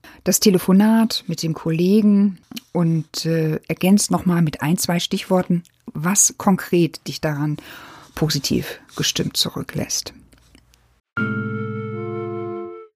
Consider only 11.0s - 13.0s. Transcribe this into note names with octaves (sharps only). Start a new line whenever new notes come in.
A2 C3 G#3 A4 F6
F4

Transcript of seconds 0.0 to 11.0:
das Telefonat mit dem Kollegen und äh, ergänzt nochmal mit ein, zwei Stichworten, was konkret dich daran positiv gestimmt zurücklässt.